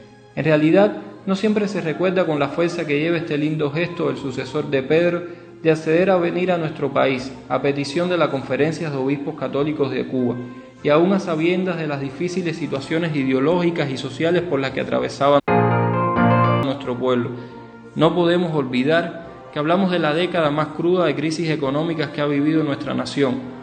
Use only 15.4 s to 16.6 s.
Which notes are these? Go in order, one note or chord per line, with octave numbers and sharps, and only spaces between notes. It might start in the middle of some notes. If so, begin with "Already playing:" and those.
A#2 F3 A#3 D4 G#4
A#4
C5
A#2 F3 A#3 D4 D5
C5
D5